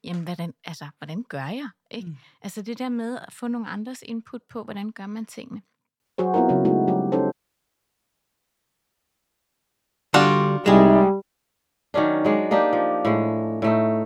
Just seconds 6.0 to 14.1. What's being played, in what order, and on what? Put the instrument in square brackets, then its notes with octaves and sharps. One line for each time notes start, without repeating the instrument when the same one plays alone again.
[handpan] F#3 F#4 G#4 C5
B3 C4 E4 F4 A#4
C#3 F#3 C4 C#4
G#3 A3 D#4 E4 F#4
F#3 G3 G4
C#4 D#4 A4 C5
[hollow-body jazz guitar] D3 G3 [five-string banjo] D4 F4 F#4
[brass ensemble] C2 D#4 E5 [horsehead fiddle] G3 [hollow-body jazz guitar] G#3 G#4
[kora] D#3 F#3 C#4 D4
F#3 G#3 D5
A#3 D4 D#4 G4
F3
A2 G#3
A2 A3 D#4